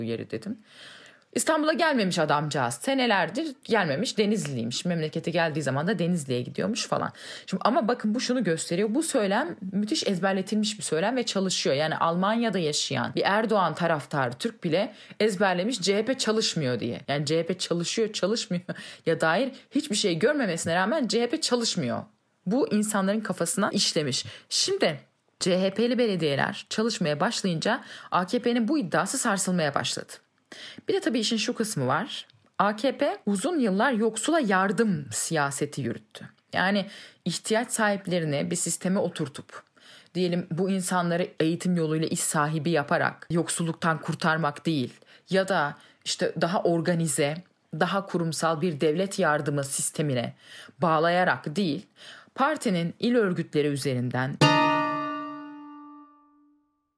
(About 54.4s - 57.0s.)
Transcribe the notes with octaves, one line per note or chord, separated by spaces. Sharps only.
D4 D#5 A#5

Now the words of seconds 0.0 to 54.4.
yeri dedim. İstanbul'a gelmemiş adamcağız. Senelerdir gelmemiş Denizliymiş. Memlekete geldiği zaman da Denizli'ye gidiyormuş falan. Şimdi ama bakın bu şunu gösteriyor. Bu söylem müthiş ezberletilmiş bir söylem ve çalışıyor. Yani Almanya'da yaşayan bir Erdoğan taraftarı Türk bile ezberlemiş CHP çalışmıyor diye. Yani CHP çalışıyor çalışmıyor ya dair hiçbir şey görmemesine rağmen CHP çalışmıyor. Bu insanların kafasına işlemiş. Şimdi CHP'li belediyeler çalışmaya başlayınca AKP'nin bu iddiası sarsılmaya başladı. Bir de tabii işin şu kısmı var. AKP uzun yıllar yoksula yardım siyaseti yürüttü. Yani ihtiyaç sahiplerine bir sisteme oturtup diyelim bu insanları eğitim yoluyla iş sahibi yaparak yoksulluktan kurtarmak değil ya da işte daha organize, daha kurumsal bir devlet yardımı sistemine bağlayarak değil, partinin il örgütleri üzerinden,